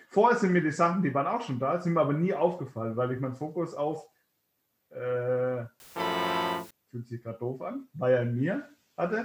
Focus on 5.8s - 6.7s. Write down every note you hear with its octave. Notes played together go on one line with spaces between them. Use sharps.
F#2 A2 F3 A4 B5